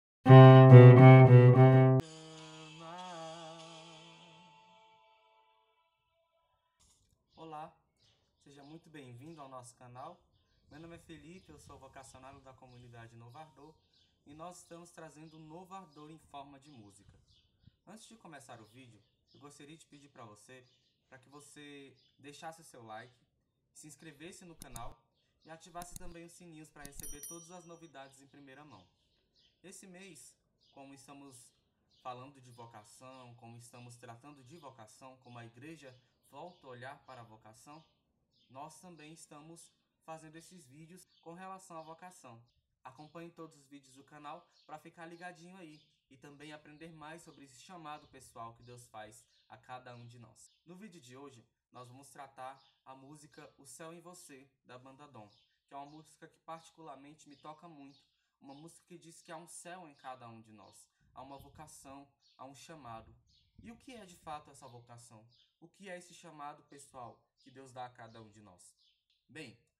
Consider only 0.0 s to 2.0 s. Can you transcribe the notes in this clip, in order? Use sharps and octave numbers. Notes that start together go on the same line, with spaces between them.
C3
B2
C3
B2
C3